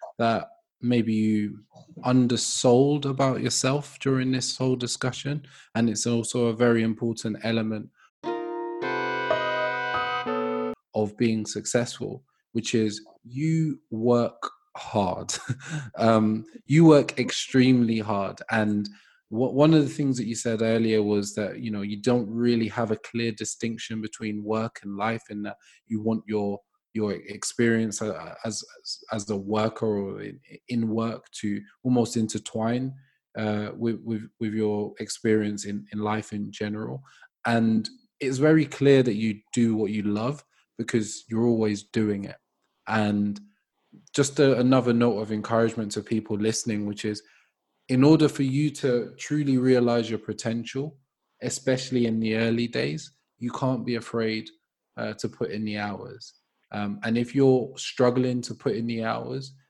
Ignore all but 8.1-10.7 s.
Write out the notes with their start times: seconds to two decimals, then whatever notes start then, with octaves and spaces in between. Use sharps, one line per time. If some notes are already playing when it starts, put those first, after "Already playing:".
8.24 D#4 F4 A#4
8.82 C3 A4 B4 C5 F#5
9.30 D#5
9.94 D#6
10.26 B3 A4 C#5